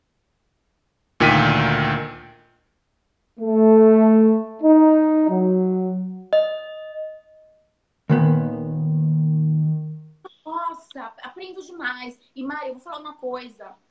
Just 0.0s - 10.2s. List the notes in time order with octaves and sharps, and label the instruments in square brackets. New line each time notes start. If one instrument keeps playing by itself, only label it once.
[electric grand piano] D2 A#2 D#3 G5 B6 D#7
[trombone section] A3
D#4
F#3
[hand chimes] D#5
[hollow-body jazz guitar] D#2 A#2 B3 [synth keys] D#3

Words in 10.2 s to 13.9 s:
Nossa, aprendo demais. E Mari, eu vou falar uma coisa.